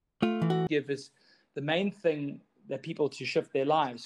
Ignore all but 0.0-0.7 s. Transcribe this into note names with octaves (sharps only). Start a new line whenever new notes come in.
A3 F4
E3
F#4